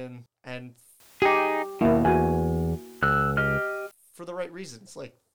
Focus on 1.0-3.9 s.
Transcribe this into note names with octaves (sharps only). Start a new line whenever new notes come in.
D#4 G4 G#4
D#2 B2 A#3 E4
E2 F#4 G#5
C#2 E6 F#6
G4 D#5 F6